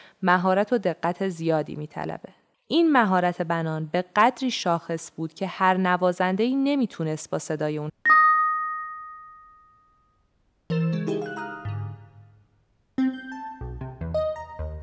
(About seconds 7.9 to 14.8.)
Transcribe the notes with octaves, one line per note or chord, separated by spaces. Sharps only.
D#6 A#6
E3 A#4 C5 A6 E7
C#3 G#3
D#4 E4 G4 G#4
F5 F#6
F5 A#5 D#6 F6 F#6
G#2 D3
C4
G6
A5
B1
C3
E2
D#5
A#5
D#2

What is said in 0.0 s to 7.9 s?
مهارت و دقت زیادی میطلبه. این مهارت بنان به قدری شاخص بود که هر نوازنده ای نمی‌تونست با صدای اون